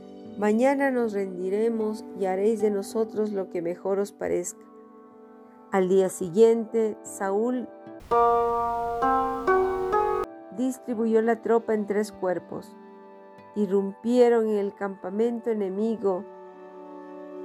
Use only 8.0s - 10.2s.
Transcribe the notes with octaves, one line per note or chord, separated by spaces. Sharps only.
A#3
C4
F#4
G#4